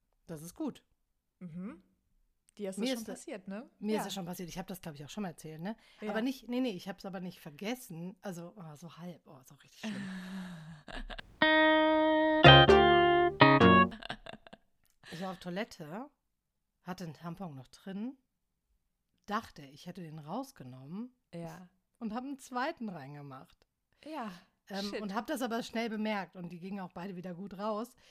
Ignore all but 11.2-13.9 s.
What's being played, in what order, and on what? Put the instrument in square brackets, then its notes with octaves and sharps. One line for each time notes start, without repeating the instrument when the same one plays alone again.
[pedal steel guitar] D#4
[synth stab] C#2 C#3 C5 [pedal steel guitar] F4 D#5 G5
[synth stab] D2 G4 [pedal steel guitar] F4
[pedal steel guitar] C#3 D#4
[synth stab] F#2 A#2 [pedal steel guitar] C#5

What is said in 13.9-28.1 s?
ich war auf Toilette, hatte einen Tampon noch drin, dachte, ich hätte den rausgenommen Ja. und habe einen zweiten reingemacht. Ja. Ähm, und habe das aber schnell bemerkt und die gingen auch beide wieder gut raus.